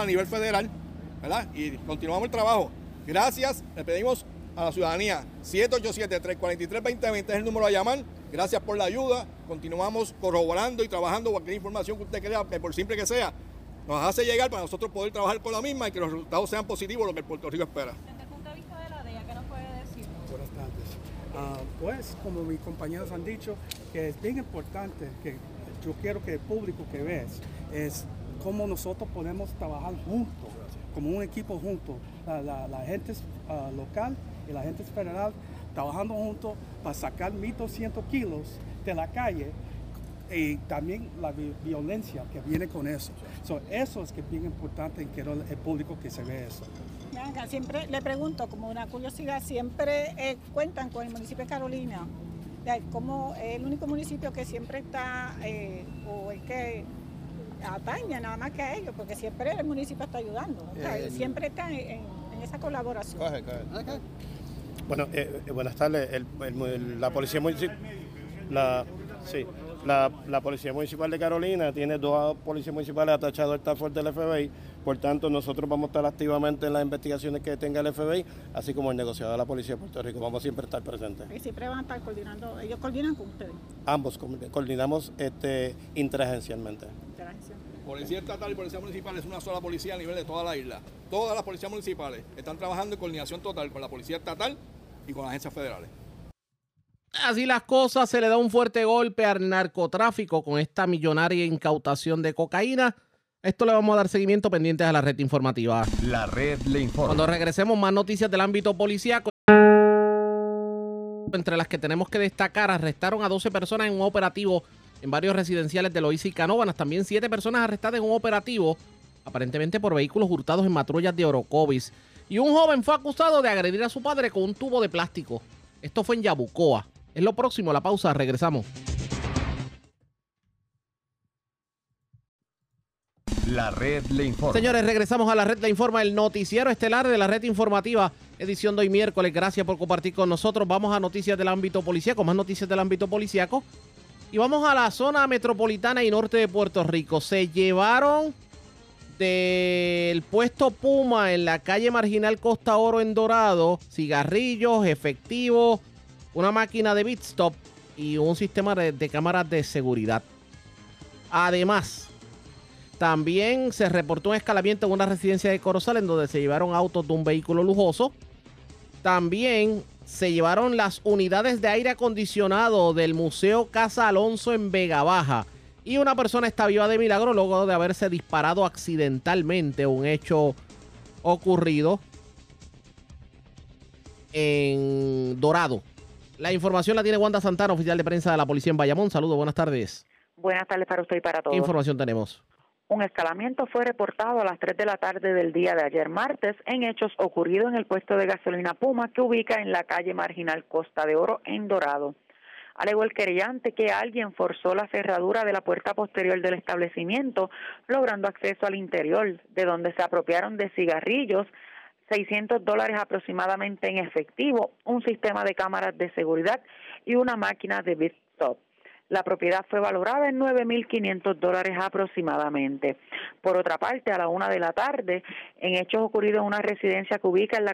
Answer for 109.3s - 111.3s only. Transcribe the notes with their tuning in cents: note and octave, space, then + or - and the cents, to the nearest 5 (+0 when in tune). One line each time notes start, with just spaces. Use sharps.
G#3 +20